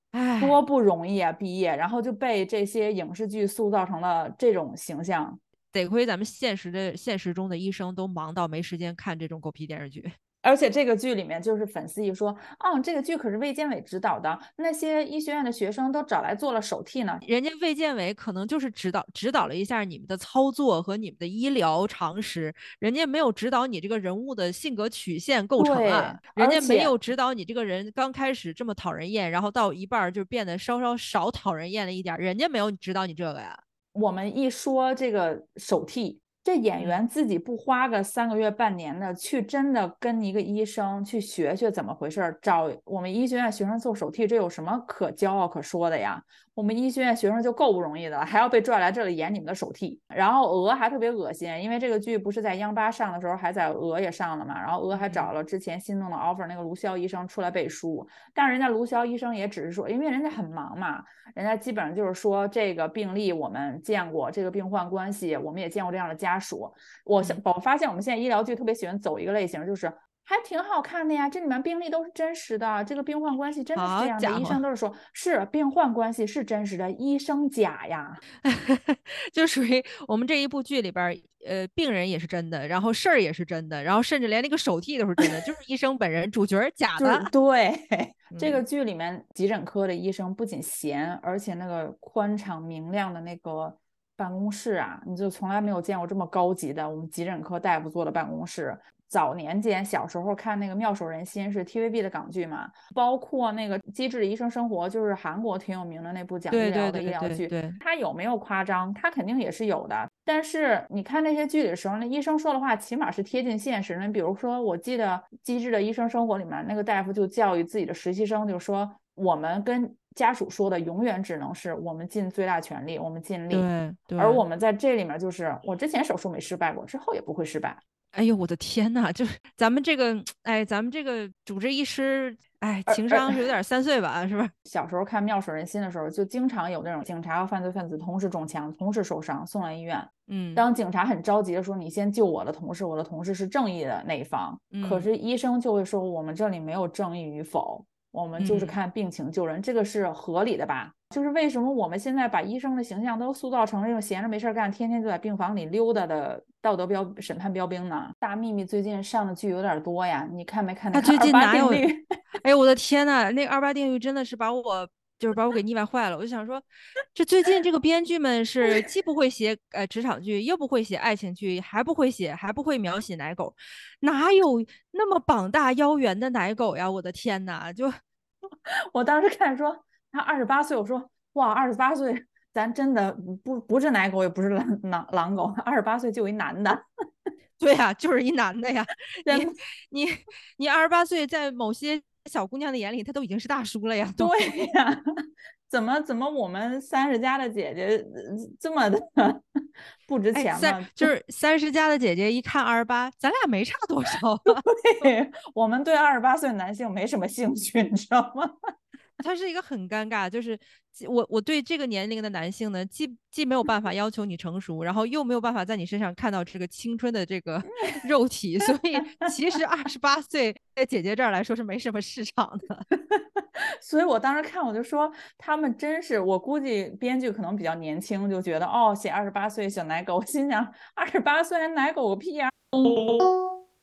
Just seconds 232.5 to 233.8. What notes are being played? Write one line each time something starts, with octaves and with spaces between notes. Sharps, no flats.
C4
A#3
A3
A#3
F#4